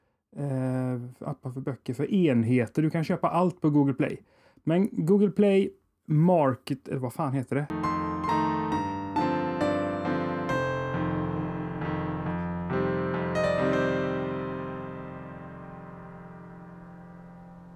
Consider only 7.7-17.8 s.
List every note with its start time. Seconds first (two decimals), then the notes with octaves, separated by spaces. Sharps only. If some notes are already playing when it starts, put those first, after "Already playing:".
Already playing: F2 D#3 A3 D#4
7.83 F2 C6
8.24 C6
8.28 D#3 A3 D#4 A#5
8.72 G2 A#5
9.16 D3 F3 C4 A5
9.61 G2 D5
10.05 D3 F3 C4
10.49 F1 C5
10.94 F2 D#3
11.37 F1
11.81 F2 D#3
12.26 F2
12.70 C3 D#3 G3 C4
13.14 F2
13.35 D#5
13.44 D5
13.58 C3 D#3 G3 C4
13.73 C5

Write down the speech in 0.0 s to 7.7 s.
eh, för appar för böcker, för enheter. Du kan köpa allt på Google Play. Men Google Play Market, eller vad fan heter det?